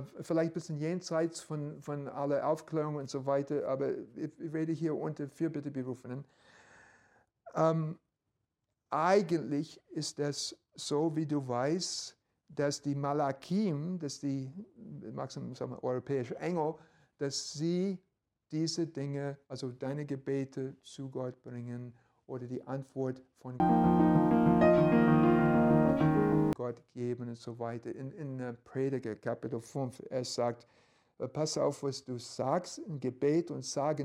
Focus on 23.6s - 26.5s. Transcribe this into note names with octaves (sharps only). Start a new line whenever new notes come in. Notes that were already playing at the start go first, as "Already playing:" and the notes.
Already playing: F3 D#4 G5
A#3
F3
D#4
F3
A#3
F3
F4 D#5
D#3
A#3
D#3
F4
D#3
A#3
D#3
C#4
D#3
G#3
D#3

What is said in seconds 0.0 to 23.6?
vielleicht ein bisschen jenseits von, von aller Aufklärung und so weiter, aber ich, ich rede hier unter Fürbitteberufenen. Ähm, eigentlich ist das so, wie du weißt, dass die Malakim, dass die sagen wir, europäische Engel, dass sie diese Dinge, also deine Gebete zu Gott bringen oder die Antwort von